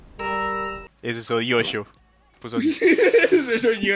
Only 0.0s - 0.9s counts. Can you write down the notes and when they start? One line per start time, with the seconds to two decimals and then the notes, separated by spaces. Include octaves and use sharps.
0.19 G3 A#4 A#5 E6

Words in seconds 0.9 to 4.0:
Eso es odioso. Yo.